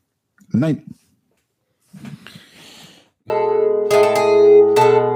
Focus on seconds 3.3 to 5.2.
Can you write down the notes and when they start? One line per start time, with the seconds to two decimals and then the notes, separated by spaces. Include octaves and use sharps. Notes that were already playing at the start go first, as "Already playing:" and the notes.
Already playing: B2 G#3 A4
3.91 A2 G#3 G#4
4.03 A4
4.15 G#4
4.76 B2 G#3 A4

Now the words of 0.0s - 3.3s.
Nein.